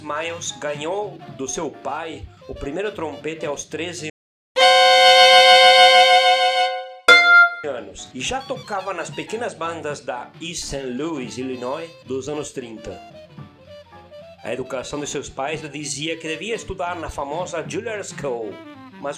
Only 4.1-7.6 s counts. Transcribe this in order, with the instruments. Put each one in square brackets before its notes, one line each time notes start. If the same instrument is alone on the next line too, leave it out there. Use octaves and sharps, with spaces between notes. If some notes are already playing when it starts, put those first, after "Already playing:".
[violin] C5 F#5
[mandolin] F5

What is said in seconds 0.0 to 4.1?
Miles ganhou do seu pai o primeiro trompete aos 13